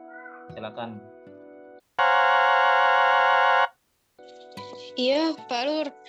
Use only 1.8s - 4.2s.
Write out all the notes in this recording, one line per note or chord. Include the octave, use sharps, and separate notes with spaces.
C5 C#5 F5 F#5 G#5 A#5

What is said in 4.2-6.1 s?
Iya, Pak Lur.